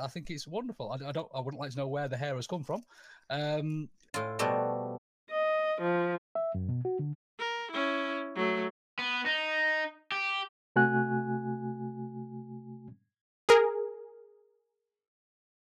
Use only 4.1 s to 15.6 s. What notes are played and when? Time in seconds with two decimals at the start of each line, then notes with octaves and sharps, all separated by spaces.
4.14 A2 F4
4.39 B2 F3 G3 A3 F#4
5.31 D#5
5.81 F3
6.35 E5
6.55 F#2
6.69 B2
6.85 F#4
6.99 D3
7.39 A#4
7.72 C#4 E4
8.35 F#3 A3
8.99 B3
9.26 D#4
10.12 G4
10.76 C3 A3 F#4 G#5 F#6
13.49 G#4 A#4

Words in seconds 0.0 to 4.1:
I think it's wonderful. I, I don't. I wouldn't like to know where the hair has come from, um,